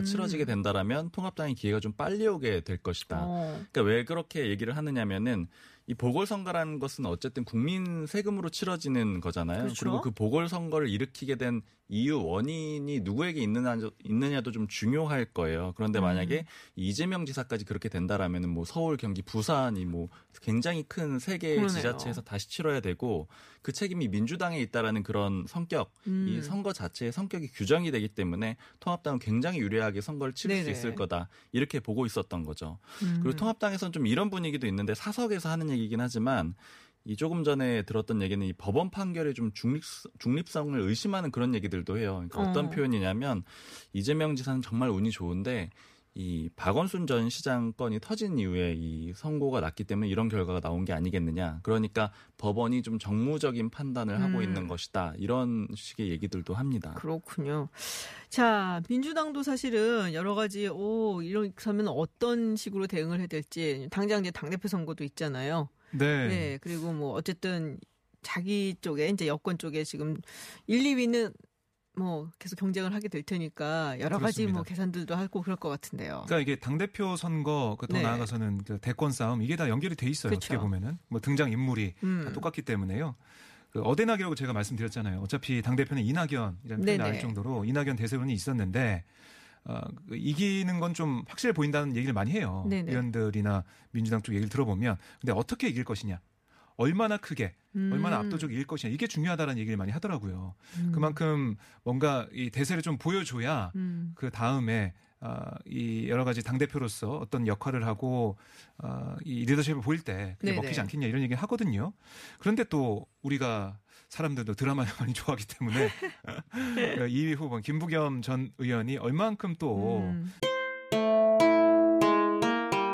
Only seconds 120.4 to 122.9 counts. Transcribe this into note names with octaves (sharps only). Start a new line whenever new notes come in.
C5
A3
E4
G#3
A#3
G3